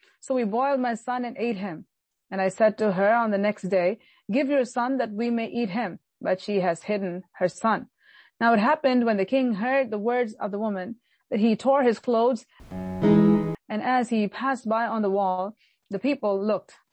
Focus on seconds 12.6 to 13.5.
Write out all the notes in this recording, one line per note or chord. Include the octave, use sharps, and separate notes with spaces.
F#2
E3 G#3 D#4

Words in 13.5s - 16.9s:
and as he passed by on the wall, the people looked